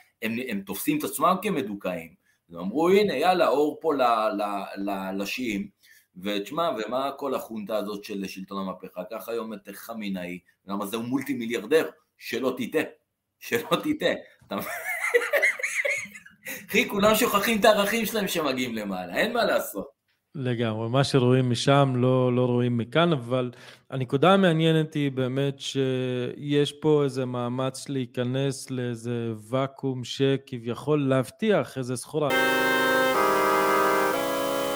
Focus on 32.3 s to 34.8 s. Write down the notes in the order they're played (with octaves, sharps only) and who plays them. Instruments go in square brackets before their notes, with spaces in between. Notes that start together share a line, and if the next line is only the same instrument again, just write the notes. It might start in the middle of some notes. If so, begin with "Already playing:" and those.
Already playing: [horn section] C3 D#3 F#3 C4 C5
D#3 G3 G#3 C4 E4 G#4
C#3 E3 G#3 C#4 E4